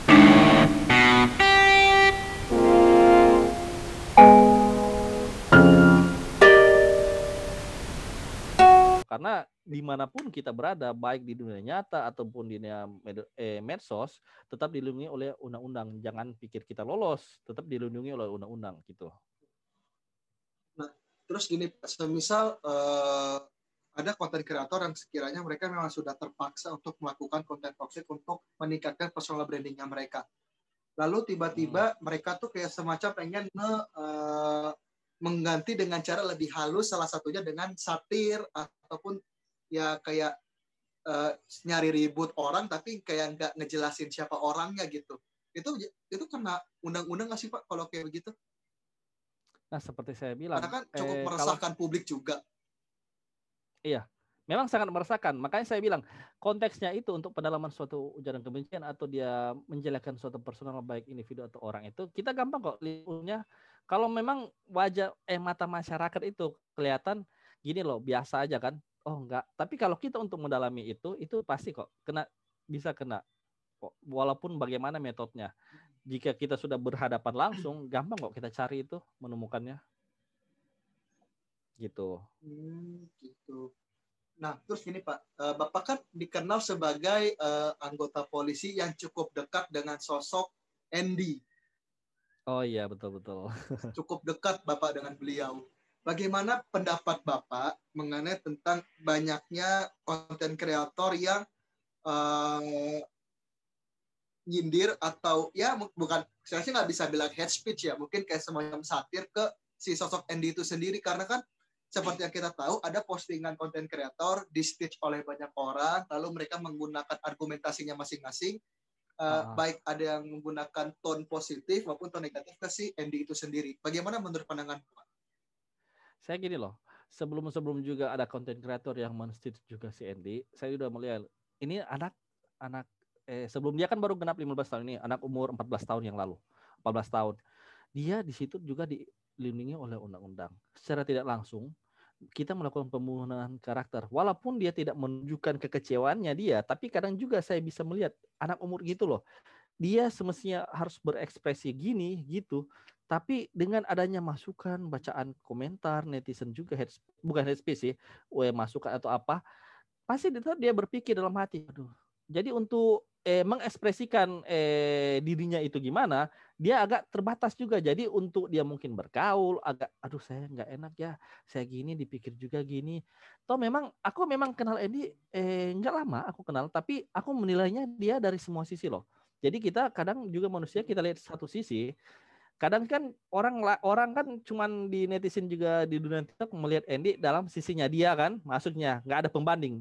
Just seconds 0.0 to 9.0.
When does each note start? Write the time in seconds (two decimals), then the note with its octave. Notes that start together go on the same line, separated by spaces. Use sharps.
0.09 D#2 A2 G#3 D4 D#4
0.90 B2
1.40 G4
2.52 G#3 A#3 C4 F4
4.17 G#3 B3 G#5
5.52 F2 C#3 F6
6.41 G4 A#4 D5 D#5
8.59 F#4